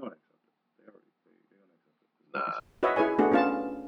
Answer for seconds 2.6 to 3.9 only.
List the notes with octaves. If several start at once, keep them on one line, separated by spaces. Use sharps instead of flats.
F#4 B4 C#5 D#5 E5
E4 G#4 B4 C#5 G#5
A3 B3 D4 F#4 G#4
B3 C#4 F4 F5 A5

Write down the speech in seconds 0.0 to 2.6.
gonna accept it. They already they they're gonna accept it. Nah.